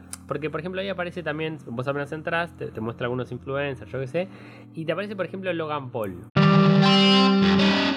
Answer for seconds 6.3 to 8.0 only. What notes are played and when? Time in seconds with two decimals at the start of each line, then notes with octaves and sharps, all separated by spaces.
6.37 D#3 E3 G3
6.82 G5 C6
7.42 F2
7.59 C#4 D#4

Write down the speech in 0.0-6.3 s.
Porque, por ejemplo, ahí aparece también, vos apenas entras, te, te muestra algunos influencers, yo qué sé, y te aparece, por ejemplo, Logan Paul.